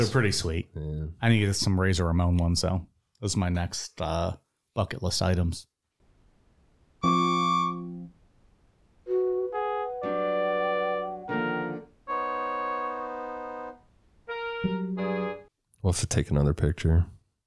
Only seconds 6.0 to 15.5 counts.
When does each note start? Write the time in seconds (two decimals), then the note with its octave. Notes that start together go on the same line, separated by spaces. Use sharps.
7.04 F3 C4 F4 C#6 D6
9.08 F#4 B4
9.53 G#4 F#5
10.03 F#3 G3 D4 D5
11.29 D3 D#3 F3 A#3 A#4
12.09 B3 D#4 C5 C#5
14.29 A#4
14.64 F#3 G3
14.97 G2 D4 G#4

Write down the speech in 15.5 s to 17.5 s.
We'll have to take another picture.